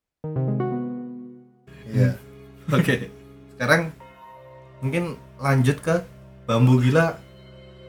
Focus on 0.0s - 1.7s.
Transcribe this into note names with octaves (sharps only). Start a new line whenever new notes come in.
D#3
C3
G#3
F#4
B3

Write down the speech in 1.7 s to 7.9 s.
Iya. Oke. Sekarang mungkin lanjut ke bambu gila.